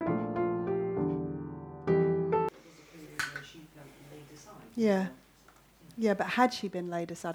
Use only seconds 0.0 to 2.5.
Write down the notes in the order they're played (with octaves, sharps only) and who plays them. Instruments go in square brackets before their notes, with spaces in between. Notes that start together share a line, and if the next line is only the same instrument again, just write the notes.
[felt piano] E4
A#1 A#2 F3 A3 F4
F4
G4
E2 D3 G3
F2 E3 G3 G4
A4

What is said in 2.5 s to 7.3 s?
was a period where she felt laid aside. Yeah. Yeah, but had she been laid aside?